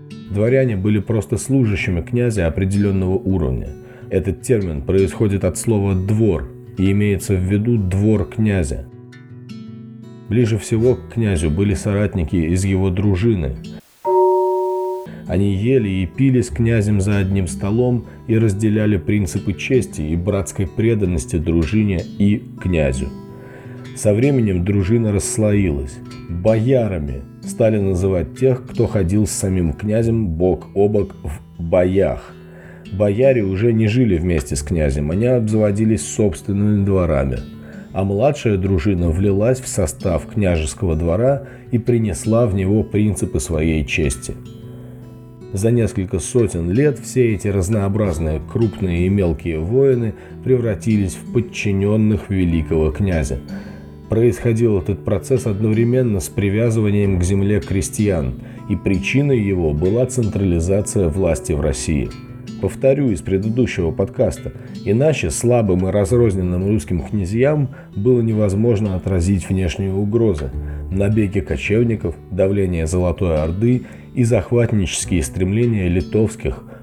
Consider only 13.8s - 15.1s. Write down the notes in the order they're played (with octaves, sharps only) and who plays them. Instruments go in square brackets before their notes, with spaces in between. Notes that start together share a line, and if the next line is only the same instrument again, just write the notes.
[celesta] F#4 D5 A#5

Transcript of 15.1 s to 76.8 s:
они ели и пили с князем за одним столом и разделяли принципы чести и братской преданности дружине и князю. Со временем дружина расслоилась. Боярами стали называть тех, кто ходил с самим князем бок о бок в боях. Бояре уже не жили вместе с князем, они обзаводились собственными дворами а младшая дружина влилась в состав княжеского двора и принесла в него принципы своей чести– за несколько сотен лет все эти разнообразные крупные и мелкие воины превратились в подчиненных великого князя. Происходил этот процесс одновременно с привязыванием к земле крестьян, и причиной его была централизация власти в России. Повторю из предыдущего подкаста, иначе слабым и разрозненным русским князьям было невозможно отразить внешние угрозы– набеги кочевников, давление Золотой Орды и захватнические стремления литовских,